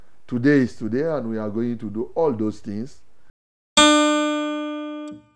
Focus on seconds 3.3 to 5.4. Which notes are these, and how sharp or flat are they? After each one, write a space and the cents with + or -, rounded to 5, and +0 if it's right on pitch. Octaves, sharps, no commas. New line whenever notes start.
D4 +35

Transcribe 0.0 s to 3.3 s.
Today is today, and we are going to do all those things,